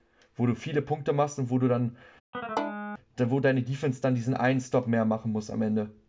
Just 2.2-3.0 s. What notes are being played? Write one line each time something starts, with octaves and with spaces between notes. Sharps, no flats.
B3
A#3
A3
G#3 D4 E4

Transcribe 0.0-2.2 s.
wo du viele Punkte machst und wo du dann,